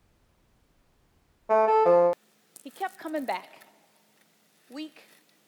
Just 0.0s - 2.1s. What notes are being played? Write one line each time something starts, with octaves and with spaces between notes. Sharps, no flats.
A3
A4
F3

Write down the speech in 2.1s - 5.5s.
he kept coming back week